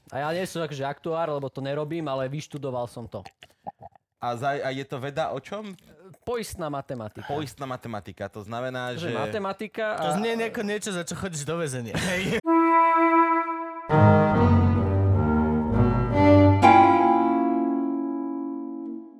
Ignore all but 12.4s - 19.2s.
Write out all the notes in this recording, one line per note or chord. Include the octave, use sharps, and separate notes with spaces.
E4
G#2 D#3
F#1 B3
G2
D#2
G#1 B2
G2 D4
A#3 C#4 E4 F4 F5 G5